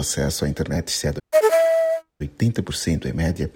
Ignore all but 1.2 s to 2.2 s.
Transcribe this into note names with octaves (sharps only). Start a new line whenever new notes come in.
D#5
A4
E5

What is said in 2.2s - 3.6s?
80% em média,